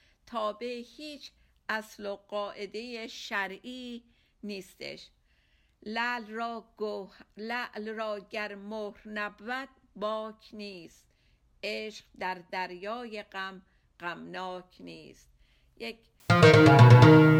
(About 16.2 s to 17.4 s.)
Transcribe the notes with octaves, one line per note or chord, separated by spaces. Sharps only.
F3
D#3
D#3
C#3
B2
B2
D#3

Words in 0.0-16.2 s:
تابع هیچ اصل و قاعده شرعی نیستش. لعل را, گوه... لعل را گر مهر نبود باک نیست. عشق در دریای غم غمناک نیست. یک